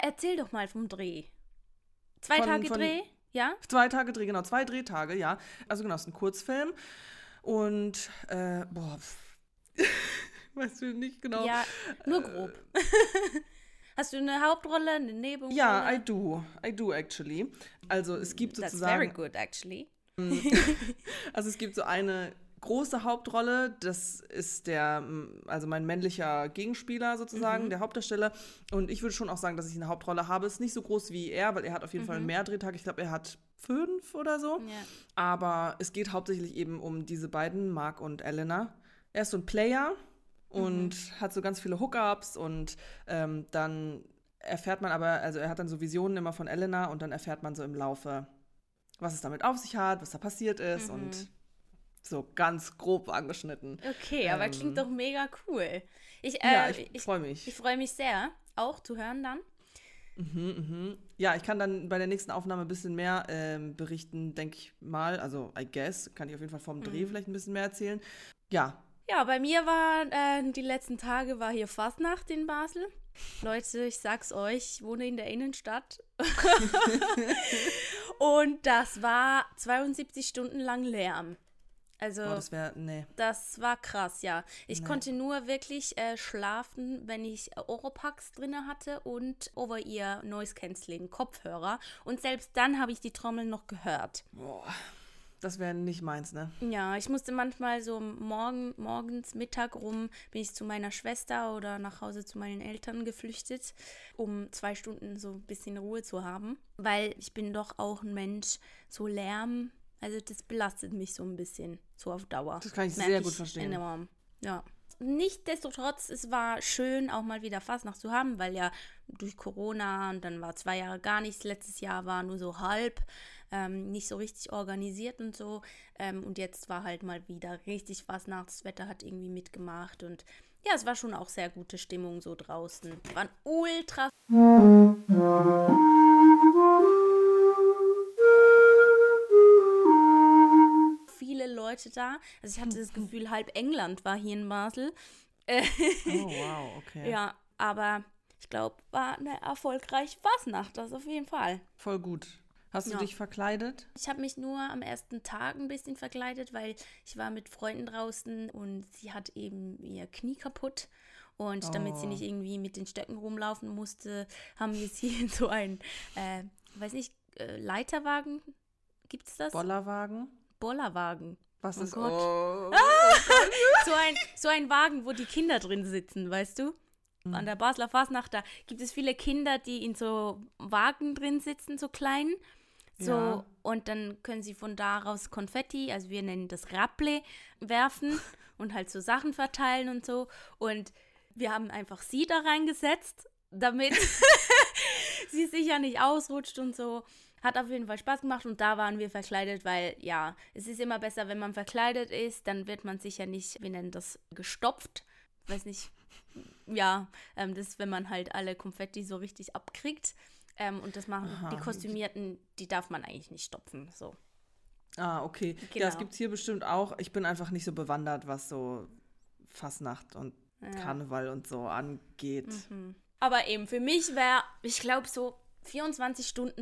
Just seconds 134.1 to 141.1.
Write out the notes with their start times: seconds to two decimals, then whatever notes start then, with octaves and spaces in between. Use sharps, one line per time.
134.30 A#3
134.57 G#3
135.08 G3
135.12 F3
135.41 F3
135.68 D#4
136.52 F4
136.80 G4
138.18 A#4
139.30 G#4
139.57 G4
139.85 D#4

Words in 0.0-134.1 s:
erzähl doch mal vom Dreh. Zwei Tage Dreh, ja? Zwei Tage Dreh, genau, zwei Drehtage, ja. Also genau, es ist ein Kurzfilm. Und, äh, boah, weißt du nicht genau. Ja, nur grob. Äh, Hast du eine Hauptrolle, eine Nebenrolle? Ja, I do. I do actually. Also es gibt sozusagen. That's very good actually. also es gibt so eine große Hauptrolle, das ist der, also mein männlicher Gegenspieler sozusagen, mhm. der Hauptdarsteller. Und ich würde schon auch sagen, dass ich eine Hauptrolle habe. Ist nicht so groß wie er, weil er hat auf jeden mhm. Fall mehr Drehtage. Ich glaube, er hat fünf oder so. Ja. Aber es geht hauptsächlich eben um diese beiden, Mark und Elena. Er ist so ein Player und mhm. hat so ganz viele Hookups und ähm, dann erfährt man aber, also er hat dann so Visionen immer von Elena und dann erfährt man so im Laufe, was es damit auf sich hat, was da passiert ist mhm. und so ganz grob angeschnitten. Okay, aber klingt ähm, doch mega cool. Ich, äh, ja, ich, ich freue mich. Ich freue mich sehr, auch zu hören dann. Mhm, mhm. Ja, ich kann dann bei der nächsten Aufnahme ein bisschen mehr ähm, berichten, denke ich mal. Also, I guess, kann ich auf jeden Fall vom Dreh mhm. vielleicht ein bisschen mehr erzählen. Ja. Ja, bei mir war äh, die letzten Tage war hier Fastnacht in Basel. Leute, ich sag's euch, ich wohne in der Innenstadt. Und das war 72 Stunden lang Lärm. Also, oh, das wäre, nee. Das war krass, ja. Ich nee. konnte nur wirklich äh, schlafen, wenn ich Oropax drin hatte und Over-Ear Noise Cancelling Kopfhörer. Und selbst dann habe ich die Trommel noch gehört. Boah, das wäre nicht meins, ne? Ja, ich musste manchmal so morgen, morgens, Mittag rum, bin ich zu meiner Schwester oder nach Hause zu meinen Eltern geflüchtet, um zwei Stunden so ein bisschen Ruhe zu haben. Weil ich bin doch auch ein Mensch, so Lärm also das belastet mich so ein bisschen, so auf Dauer. Das kann ich Merk sehr gut verstehen. Enorm. Ja. nichtsdestotrotz, es war schön, auch mal wieder Fastnacht zu haben, weil ja durch Corona und dann war zwei Jahre gar nichts. Letztes Jahr war nur so halb, ähm, nicht so richtig organisiert und so. Ähm, und jetzt war halt mal wieder richtig Fastnacht. Das Wetter hat irgendwie mitgemacht und ja, es war schon auch sehr gute Stimmung so draußen. Es waren ultra